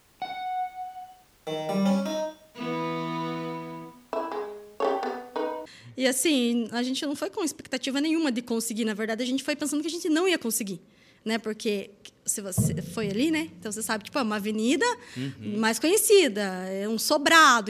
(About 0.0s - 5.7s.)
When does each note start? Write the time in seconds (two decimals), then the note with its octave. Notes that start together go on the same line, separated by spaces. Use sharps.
0.22 F#5
1.47 D#3
1.69 G3
1.86 C#4
2.06 D#4
2.55 E3 B3
4.13 E4
4.32 G#3
4.80 G4 A4 C#5
5.03 B3
5.36 D#4 B4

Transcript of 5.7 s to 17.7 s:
E assim, a gente não foi com expectativa nenhuma de conseguir. Na verdade, a gente foi pensando que a gente não ia conseguir. Né? Porque se você foi ali, né? Então você sabe, tipo, é uma avenida Uhum. mais conhecida, é um sobrado.